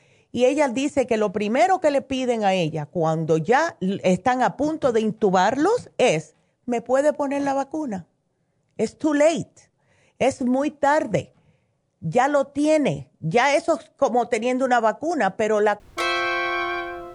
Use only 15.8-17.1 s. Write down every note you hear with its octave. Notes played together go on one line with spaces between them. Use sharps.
F4 C5 E5 G5 C#6